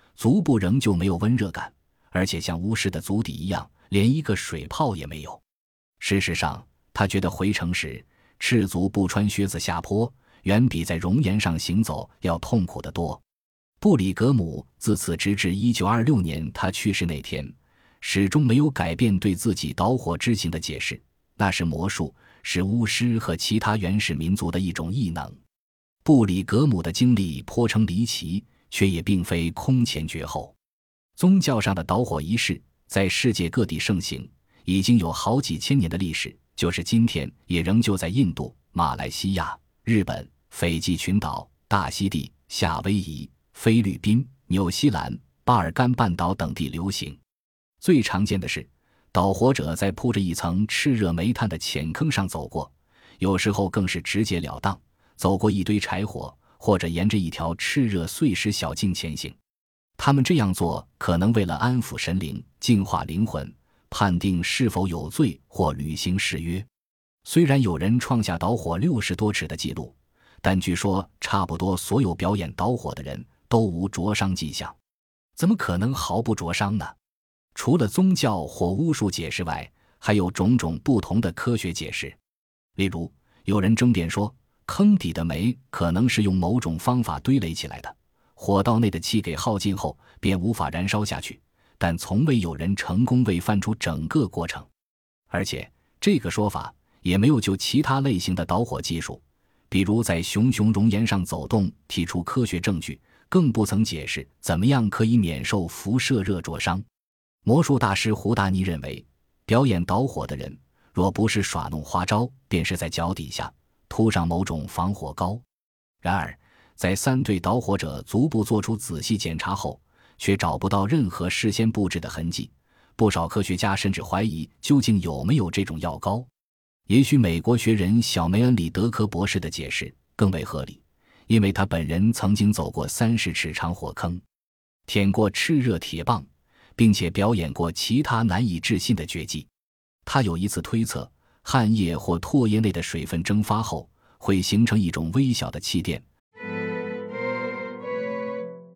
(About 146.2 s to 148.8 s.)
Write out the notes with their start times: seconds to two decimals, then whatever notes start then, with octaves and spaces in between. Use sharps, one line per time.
146.39 G#2 F3 G#3 B3 A4 B4
147.11 A#2 G3 B3 A#4 C5
147.82 C3 F3 A3 B4 C#5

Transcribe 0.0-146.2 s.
足部仍旧没有温热感，而且像巫师的足底一样，连一个水泡也没有。事实上，他觉得回城时赤足不穿靴子下坡，远比在熔岩上行走要痛苦得多。布里格姆自此直至一九二六年他去世那天，始终没有改变对自己导火之行的解释：那是魔术，是巫师和其他原始民族的一种异能。布里格姆的经历颇称离奇。却也并非空前绝后，宗教上的导火仪式在世界各地盛行，已经有好几千年的历史。就是今天，也仍旧在印度、马来西亚、日本、斐济群岛、大溪地、夏威夷、菲律宾、纽西兰、巴尔干半岛等地流行。最常见的是，导火者在铺着一层炽热煤炭的浅坑上走过，有时候更是直截了当走过一堆柴火。或者沿着一条炽热碎石小径前行，他们这样做可能为了安抚神灵、净化灵魂、判定是否有罪或履行誓约。虽然有人创下导火六十多尺的记录，但据说差不多所有表演导火的人都无灼伤迹象。怎么可能毫不灼伤呢？除了宗教或巫术解释外，还有种种不同的科学解释。例如，有人争辩说。坑底的煤可能是用某种方法堆垒起来的，火道内的气给耗尽后便无法燃烧下去，但从未有人成功为翻出整个过程。而且这个说法也没有就其他类型的导火技术，比如在熊熊熔岩上走动提出科学证据，更不曾解释怎么样可以免受辐射热灼伤。魔术大师胡达尼认为，表演导火的人若不是耍弄花招，便是在脚底下。涂上某种防火膏，然而在三对导火者足部做出仔细检查后，却找不到任何事先布置的痕迹，不少科学家甚至怀疑究竟有没有这种药膏。也许美国学人小梅恩里德科博士的解释更为合理，因为他本人曾经走过三十尺长火坑，舔过炽热铁棒，并且表演过其他难以置信的绝技。他有一次推测，汗液或唾液内的水分蒸发后会形成一种微小的气垫，